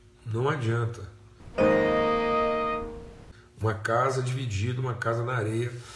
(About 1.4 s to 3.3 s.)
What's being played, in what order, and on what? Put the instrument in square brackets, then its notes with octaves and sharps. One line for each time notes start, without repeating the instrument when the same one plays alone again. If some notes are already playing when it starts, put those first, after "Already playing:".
[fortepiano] F2 G#2 D#3 [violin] A#3 [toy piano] C5 [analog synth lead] D#5